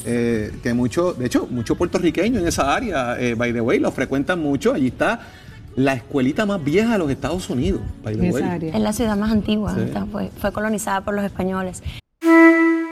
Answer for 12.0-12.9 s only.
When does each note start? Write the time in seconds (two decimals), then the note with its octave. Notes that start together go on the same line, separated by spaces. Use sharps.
12.23 E4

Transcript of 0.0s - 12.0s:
Eh, que mucho, de hecho, muchos puertorriqueños en esa área, eh, by the way, lo frecuentan mucho. Allí está la escuelita más vieja de los Estados Unidos. Es la ciudad más antigua, Sí. fue, fue colonizada por los españoles.